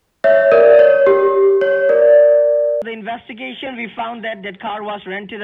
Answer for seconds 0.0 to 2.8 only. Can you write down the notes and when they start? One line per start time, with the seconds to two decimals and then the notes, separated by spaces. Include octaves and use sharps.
0.24 C#5 E5
0.52 A#4 D5
0.79 C#5
1.07 G4
1.61 C#5
1.89 A#4 D5